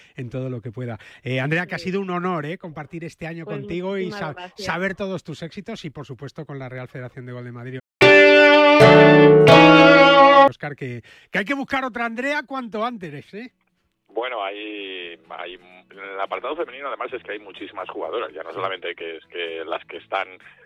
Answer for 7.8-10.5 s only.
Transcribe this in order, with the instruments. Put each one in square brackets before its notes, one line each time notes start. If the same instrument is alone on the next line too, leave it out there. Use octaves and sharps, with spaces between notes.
[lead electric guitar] D4 [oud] G4
[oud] D#3 F#3 A3
[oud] E3 D#4 [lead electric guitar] C#4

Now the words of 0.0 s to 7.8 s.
en todo lo que pueda. Eh, Andrea, que ha sido un honor ¿eh? compartir este año Pues contigo y gracias. saber todos tus éxitos y por supuesto con la Real Federación de Gol de Madrid,